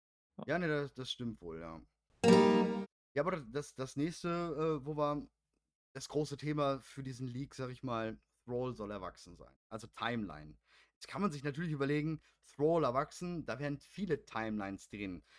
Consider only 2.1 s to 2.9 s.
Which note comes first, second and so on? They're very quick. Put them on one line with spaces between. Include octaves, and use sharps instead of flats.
A#3 G3 D#4